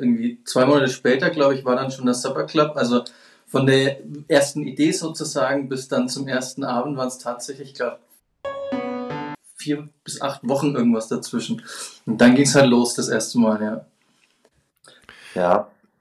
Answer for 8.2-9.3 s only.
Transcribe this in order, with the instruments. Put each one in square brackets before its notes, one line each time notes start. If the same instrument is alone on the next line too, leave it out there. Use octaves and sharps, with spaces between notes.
[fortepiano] C#5
B3
D3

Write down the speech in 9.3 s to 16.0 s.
vier bis acht Wochen irgendwas dazwischen. Und dann ging es halt los das erste Mal, ja. Ja.